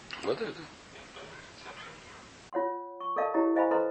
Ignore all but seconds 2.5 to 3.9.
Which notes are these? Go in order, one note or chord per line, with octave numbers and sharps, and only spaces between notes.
F4 C#5 F#5 C6
C#6
A4 A#4 D5 D#5 F5 A5
E4 G4 C#5 D#5 A#5
C5 D#5 F5 G#5 A#5 B5
A4 B4 C5 D#5 A#5 C6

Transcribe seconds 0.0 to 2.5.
Вода, да. нет, правильно, сообщать.